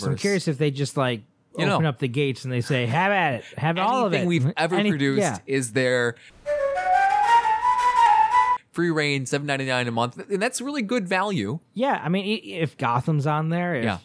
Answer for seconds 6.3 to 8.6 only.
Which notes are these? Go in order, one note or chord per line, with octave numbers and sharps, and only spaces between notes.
D5
C#5
F#5
G5
G#5
B5
A#5
A5
B5
B5
A#5
G#5
A5
B5